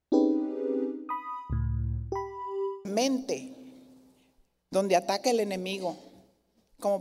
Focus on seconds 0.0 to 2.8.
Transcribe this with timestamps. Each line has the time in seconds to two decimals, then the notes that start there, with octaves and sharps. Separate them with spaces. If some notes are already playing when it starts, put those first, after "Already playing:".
0.12 C4 C#4 D#4 G4 G#4 B4
1.09 B5 D#6
1.50 C#2 A2
2.12 G4 B5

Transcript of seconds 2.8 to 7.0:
mente donde ataca el enemigo. Como